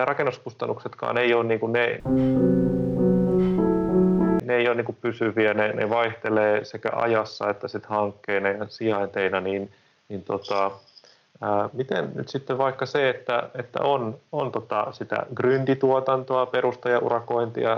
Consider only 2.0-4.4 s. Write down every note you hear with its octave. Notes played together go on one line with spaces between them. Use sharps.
C3
F#3 B3
C3
F#3 B3
F#3
A3 E4 A4
F#3
A3 E4 A4